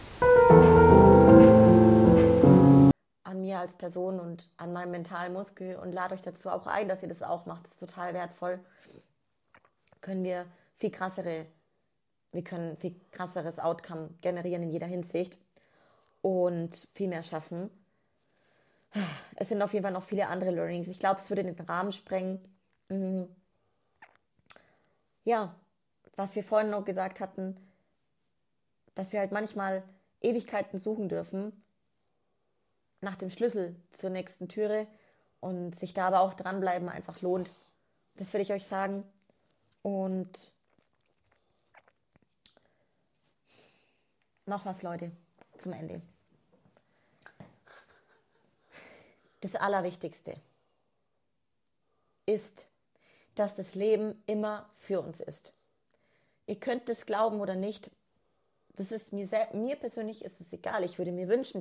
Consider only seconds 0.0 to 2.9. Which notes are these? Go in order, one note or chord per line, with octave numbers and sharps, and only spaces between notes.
B4
A#4
E2 A4
A#4
C3 E3 G3
B4
A2 C5
F3
F2 B4
C#3 F#3